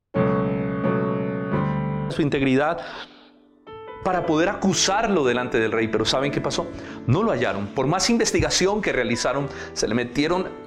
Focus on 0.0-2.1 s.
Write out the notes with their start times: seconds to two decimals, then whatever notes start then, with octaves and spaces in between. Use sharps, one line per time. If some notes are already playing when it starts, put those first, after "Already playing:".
0.14 C#2 B2 F#3 A3 C#4
0.83 C#2 B2 F#3 A3 C#4
1.52 D2 D3 G3 C4